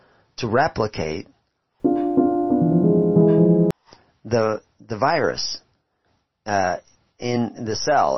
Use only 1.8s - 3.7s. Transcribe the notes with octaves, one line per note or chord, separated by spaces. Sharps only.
D4 F4
D4 F4
B3 D4
E3
F3
E3 G#3
E3 G#3
F3